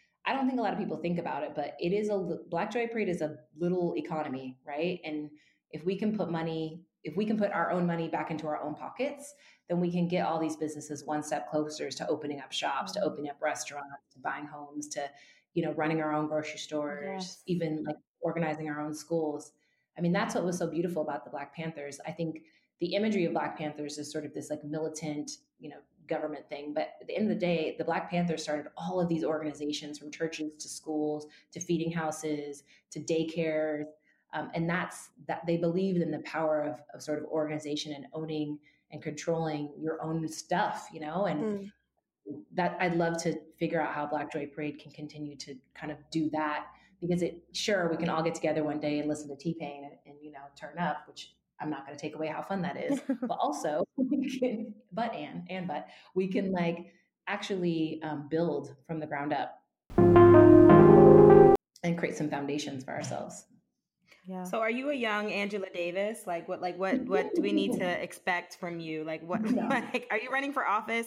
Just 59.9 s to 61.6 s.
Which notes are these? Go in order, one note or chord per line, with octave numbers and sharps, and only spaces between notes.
G#2 F3 C4 F4
F4
D#4
G2 D#3 G#3 C4 F4
G4
G#4
C#5
C5
G#4
G4